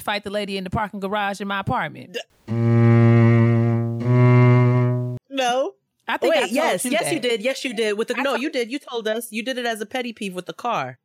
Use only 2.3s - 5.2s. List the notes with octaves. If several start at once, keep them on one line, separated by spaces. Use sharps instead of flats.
A#2
B2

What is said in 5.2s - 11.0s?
No. I think oh, I Wait, told yes, you yes, that. you did. Yes, you did. With the I no, told- you did. You told us you did it as a petty peeve with the car.